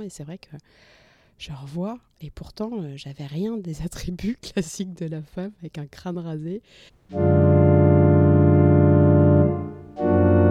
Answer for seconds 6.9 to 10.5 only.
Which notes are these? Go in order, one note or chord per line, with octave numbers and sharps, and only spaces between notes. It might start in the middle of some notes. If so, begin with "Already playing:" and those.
F#2 D3 G#3 D4 F4
F#2 F3 A#3 D4 F#4